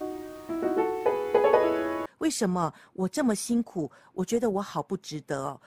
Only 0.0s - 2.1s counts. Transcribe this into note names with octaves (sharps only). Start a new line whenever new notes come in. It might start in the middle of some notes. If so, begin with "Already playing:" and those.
Already playing: D#4 F#4
E4
D#4 F#4
F#4 A4
G#4 B4
G#4 B4
A4 C#5
B4 D#5
E4